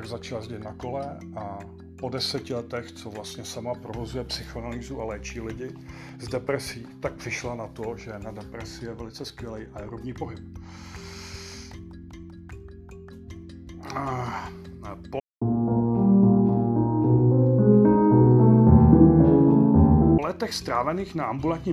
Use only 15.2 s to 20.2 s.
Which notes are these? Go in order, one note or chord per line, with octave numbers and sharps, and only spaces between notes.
A#2
A#3
G3
A#2
A#2
D#4
B2
C4
G#3
D#4
B2
A3
D#2
E3
C#3
A3
D#2
E4